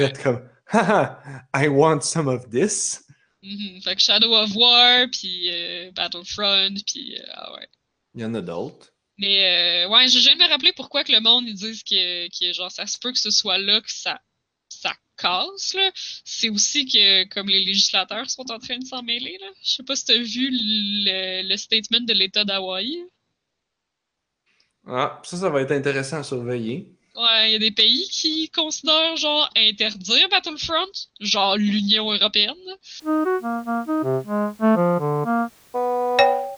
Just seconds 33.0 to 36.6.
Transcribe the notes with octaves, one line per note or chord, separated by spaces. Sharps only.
D#4
F#4
A#3
A#3
D#4
C3
G#3
A3
F3
D3
A#3
B3
C#5 G5